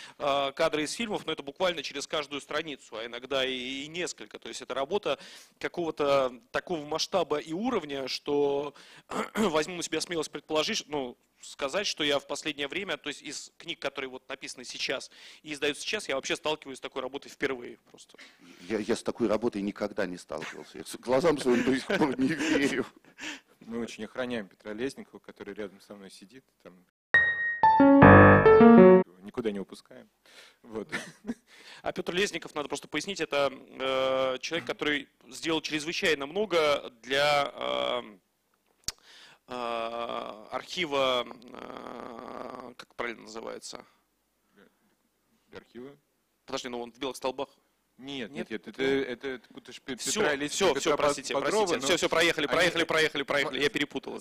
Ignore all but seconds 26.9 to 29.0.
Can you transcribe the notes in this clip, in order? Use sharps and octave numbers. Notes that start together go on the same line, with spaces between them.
A#6
A5
C#4
G1
A4
A#3
F#3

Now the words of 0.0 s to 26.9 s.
э, кадры из фильмов, но это буквально через каждую страницу, а иногда и, и несколько. То есть это работа какого-то такого масштаба и уровня, что возьму на себя смелость предположить, ну, сказать, что я в последнее время, то есть из книг, которые вот написаны сейчас и издаются сейчас, я вообще сталкиваюсь с такой работой впервые просто. Я, я с такой работой никогда не сталкивался. Я глазам своим до сих пор не верю. Мы очень охраняем Петра Лезникова, который рядом со мной сидит, там,